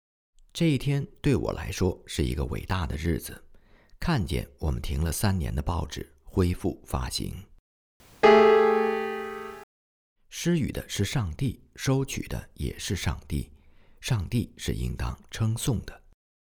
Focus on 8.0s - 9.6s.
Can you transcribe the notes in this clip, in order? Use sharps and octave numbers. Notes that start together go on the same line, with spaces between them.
A3 G4 G#4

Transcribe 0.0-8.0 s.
这一天对我来说是一个伟大的日子，看见我们停了三年的报纸恢复发行。